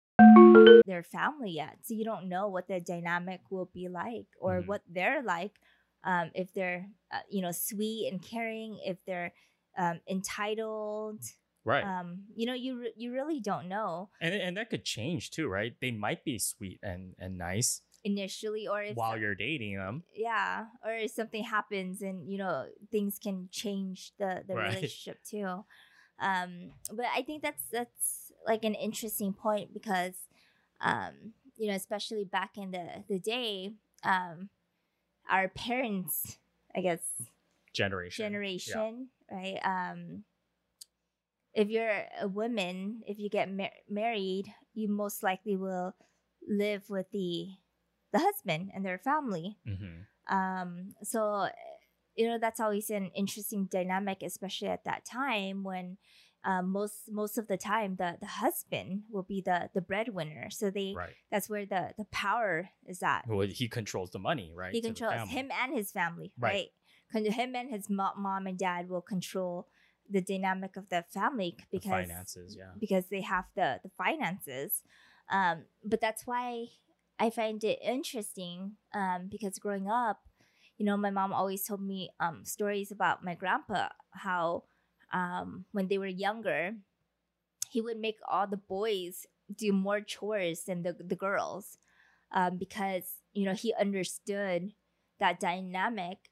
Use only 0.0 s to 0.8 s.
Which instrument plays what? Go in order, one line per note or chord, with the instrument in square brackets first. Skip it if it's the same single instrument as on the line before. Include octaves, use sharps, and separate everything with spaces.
[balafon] A3
F4
A4
A#4